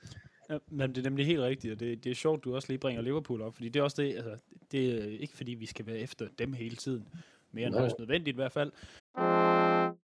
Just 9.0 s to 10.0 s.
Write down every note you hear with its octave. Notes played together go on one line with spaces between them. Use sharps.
F3 G#3 C4 D4